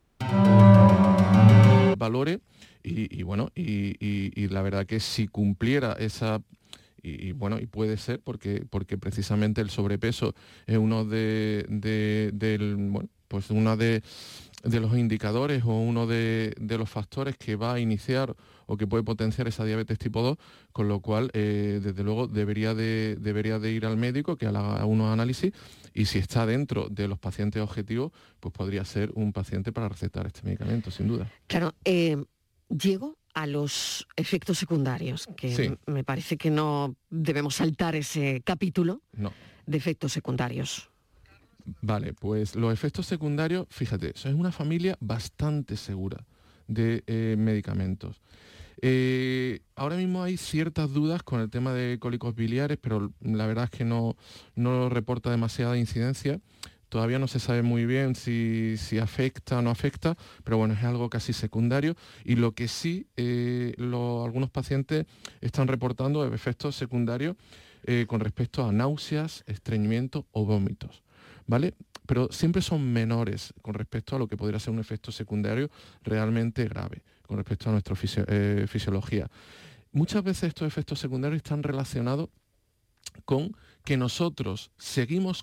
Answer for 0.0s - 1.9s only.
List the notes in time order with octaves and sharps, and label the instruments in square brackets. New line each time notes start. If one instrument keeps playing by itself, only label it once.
[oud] C3
[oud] B2 [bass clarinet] G3
[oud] A2
G2
[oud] F#2 [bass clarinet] F#3
[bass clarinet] G3
[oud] F#2 [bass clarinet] F#3
[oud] F#2
G2
A2
C3
C3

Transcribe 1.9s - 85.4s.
valore y, bueno, y, la verdad que si cumpliera esa y, bueno, y puede ser porque, porque precisamente el sobrepeso es uno de, del, pues una de de los indicadores o uno de, los factores que va a iniciar o que puede potenciar esa diabetes tipo 2, con lo cual, eh, desde luego, debería de, debería de ir al médico que haga unos análisis y si está dentro de los pacientes objetivos, pues podría ser un paciente para recetar este medicamento, sin duda. Claro, eh, llego a los efectos secundarios, que me parece que no debemos saltar ese capítulo de efectos secundarios. Vale, pues los efectos secundarios, fíjate, es una familia bastante segura de eh, medicamentos. Eh, ahora mismo hay ciertas dudas con el tema de cólicos biliares, pero la verdad es que no, no reporta demasiada incidencia. Todavía no se sabe muy bien si, afecta o no afecta, pero bueno, es algo casi secundario. Y lo que sí eh, algunos pacientes están reportando efectos secundarios con respecto a náuseas, estreñimiento o vómitos. ¿Vale? Pero siempre son menores con respecto a lo que podría ser un efecto secundario realmente grave, con respecto a nuestra eh, fisiología. Muchas veces estos efectos secundarios están relacionados con que nosotros seguimos